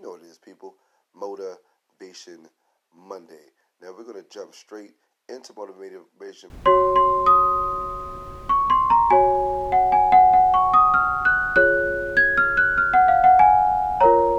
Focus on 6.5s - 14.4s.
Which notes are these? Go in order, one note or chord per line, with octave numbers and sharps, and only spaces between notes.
F#4 C#5 C6
C6
D#6
C#6
C6
A#5
F#4 C#5 G#5
F#5
G#5
F#5
F#5
C#6
D#6
F6
F#6
F4 G#4 C#5 F#6
G#6
F6
F#6
F6
F#5
F5
F#5
G#5
F4 A#4 C#5 A#5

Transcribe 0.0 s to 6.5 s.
know what it is, people. Motivation Monday. Now, we're going to jump straight into Motivation